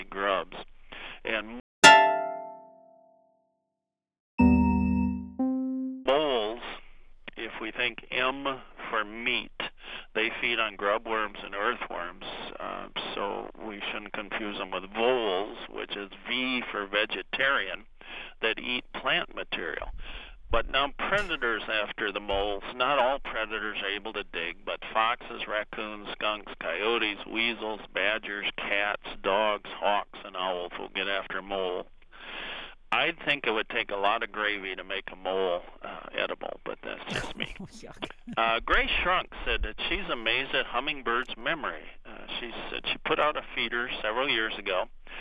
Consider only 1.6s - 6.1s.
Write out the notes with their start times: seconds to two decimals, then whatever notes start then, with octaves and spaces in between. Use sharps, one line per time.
1.84 E5 F5 A5
4.38 G#1 D#2 G3 B3 A#5 E7
5.39 C4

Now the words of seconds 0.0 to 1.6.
grubs. And